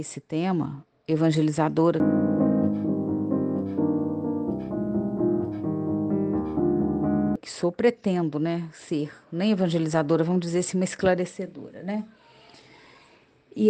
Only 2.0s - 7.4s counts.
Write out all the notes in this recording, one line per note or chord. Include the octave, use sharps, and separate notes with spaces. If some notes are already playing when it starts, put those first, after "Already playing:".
Already playing: G2 D#3 G#3 C4 D#4
G2
D#3 G#3 C4 D#4
G#2
D#3 G3 C4
G#2
D#3 G3 C4
G2
D#3 A#3 D4
G2
D#3 A#3 D4
C2
A#2 F3 G#3 D#4
C2
A#2 F3 G#3 D#4
G#2
D#3 G3
G#2
D#3 G3
D#2
D3 F3 G#3
D#2
D3 F3 G#3